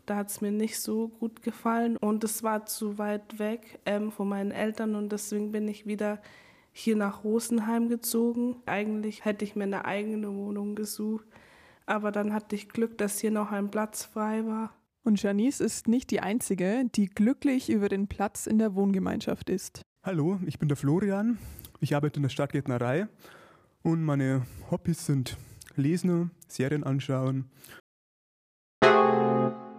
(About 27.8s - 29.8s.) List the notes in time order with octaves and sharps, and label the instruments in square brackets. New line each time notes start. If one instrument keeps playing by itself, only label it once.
[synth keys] C3 A3 C4 F#4 G#4